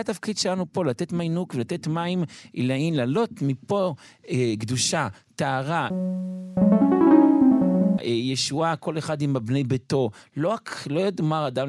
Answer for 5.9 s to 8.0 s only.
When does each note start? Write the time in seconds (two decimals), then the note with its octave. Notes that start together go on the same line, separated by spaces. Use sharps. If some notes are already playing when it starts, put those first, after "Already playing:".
Already playing: F#3
6.57 F#3
6.61 G#3
6.72 A3
6.81 C#4
6.92 F#4
7.01 E4
7.07 C#4
7.11 D#4
7.22 C#4
7.41 C4
7.52 A3
7.61 F#3
7.74 F#3
7.81 G#3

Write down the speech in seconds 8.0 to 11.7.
אה, ישועה, כל אחד עם בני ביתו. לא לא יאמר אדם